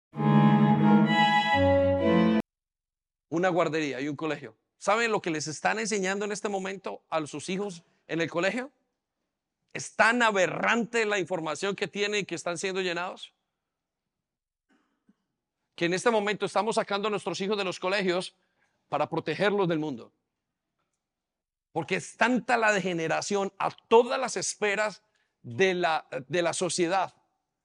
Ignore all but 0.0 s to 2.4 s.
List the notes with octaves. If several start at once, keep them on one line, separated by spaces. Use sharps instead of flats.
D3 E3 G#3 A3 D#4 G#4
D#3 E3 G#3 A3 G#4 A#4
E5 G#5 B5
F#2 C#4
F3 A3 E4 B4